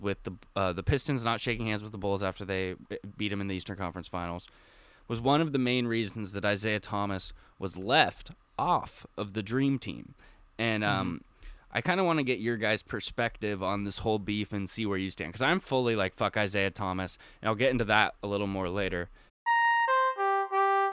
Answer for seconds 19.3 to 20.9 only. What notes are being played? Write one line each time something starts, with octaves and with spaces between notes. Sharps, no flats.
A#5
C5
G4
G4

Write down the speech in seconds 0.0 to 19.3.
with the uh, the Pistons, not shaking hands with the Bulls after they beat him in the Eastern Conference Finals was one of the main reasons that Isiah Thomas was left off of the Dream Team. And um, mm-hmm. I kind of want to get your guys' perspective on this whole beef and see where you stand. Because I'm fully like, fuck Isiah Thomas. And I'll get into that a little more later.